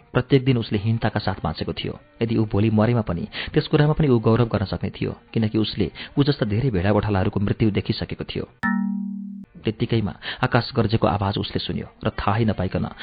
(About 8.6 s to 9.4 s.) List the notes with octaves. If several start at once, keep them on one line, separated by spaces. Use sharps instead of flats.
G3 A#3 E6 F#6 A6 A#6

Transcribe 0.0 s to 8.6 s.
प्रत्येक दिन उसले हिंताका साथ बाँचेको थियो। यदि ऊ भोलि मरेमा पनि त्यस कुरामा पनि ऊ गौरव गर्न सक्ने थियो किनकि उसले ऊ जस्ता धेरै भेडा गोठालाहरूको मृत्यु देखिसकेको थियो।